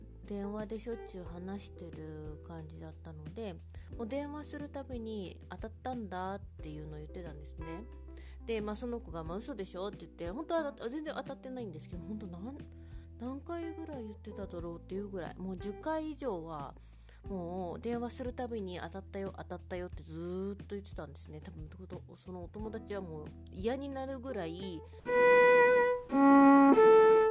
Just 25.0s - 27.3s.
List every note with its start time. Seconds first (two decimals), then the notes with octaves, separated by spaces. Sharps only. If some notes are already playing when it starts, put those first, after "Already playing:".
25.11 B4
26.14 C#4
26.75 A4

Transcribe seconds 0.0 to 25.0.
電話でしょっちゅう話してる感じだったのでもう電話するたびに当たったんだっていうのを言ってたんですね。で、まあ、その子が、まあ、嘘でしょって言って本当は全然当たってないんですけど本当何 何回ぐらい言ってただろうっていうぐらいもう10回以上は もう電話するたびに当たったよ当たったよってずっと言ってたんですね。多分そのお友達はもう嫌になるぐらい